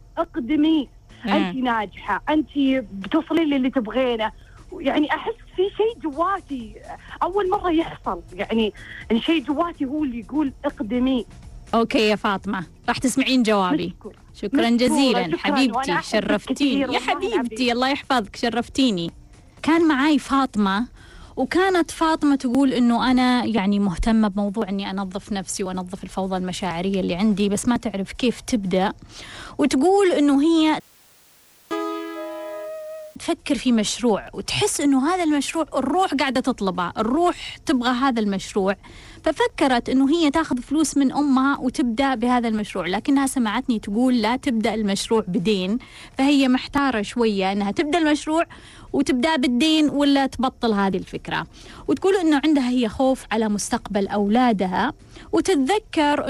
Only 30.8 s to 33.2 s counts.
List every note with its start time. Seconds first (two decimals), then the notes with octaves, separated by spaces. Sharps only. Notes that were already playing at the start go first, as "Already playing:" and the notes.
31.71 E4 G#4 D#6
32.15 D#5